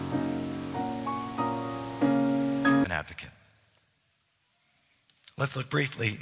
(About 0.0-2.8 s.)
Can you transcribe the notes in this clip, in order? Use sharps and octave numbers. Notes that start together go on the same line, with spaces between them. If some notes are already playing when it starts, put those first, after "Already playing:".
Already playing: F#2 C#3 A#3 D#4
F#2 C#3 A#3 D#4
A#2 A#3 C#4 F#5 A#5
G#5 C#6
A#2 A#3 C#4 A#5 D#6
C#3 A#3 C#4
C#3 A#3 C#4 D#6 G#6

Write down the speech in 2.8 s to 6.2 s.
an advocate. Let's look briefly